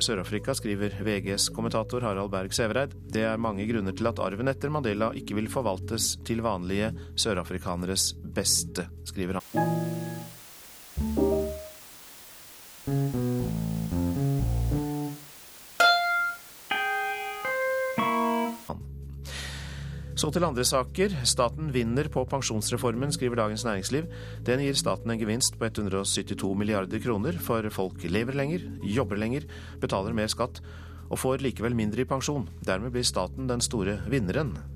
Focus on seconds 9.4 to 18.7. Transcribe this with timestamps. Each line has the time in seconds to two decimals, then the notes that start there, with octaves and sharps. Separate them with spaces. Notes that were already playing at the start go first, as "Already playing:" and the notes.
9.54 A#2 E3 D#5 G#5
10.97 D2 A3
11.16 D#4 G4 C#5
11.31 D#5
12.87 C#3
13.14 B2
13.40 A1
13.92 F2
14.16 C#3
14.39 A#1
14.71 D3
15.80 F5
16.71 G#4 G5
17.45 C5
17.98 A#3 E4 C#6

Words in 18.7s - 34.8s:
han. Så til andre saker. Staten vinner på pensjonsreformen, skriver Dagens Næringsliv. Den gir staten en gevinst på 172 milliarder kroner, for folk lever lenger, jobber lenger, betaler mer skatt og får likevel mindre i pensjon. Dermed blir staten den store vinneren